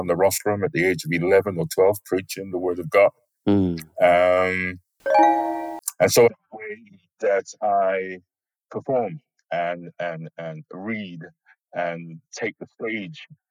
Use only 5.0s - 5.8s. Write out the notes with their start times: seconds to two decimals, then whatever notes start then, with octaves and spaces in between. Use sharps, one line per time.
5.06 C#5
5.10 D#5
5.14 G#5
5.19 E4
5.23 F5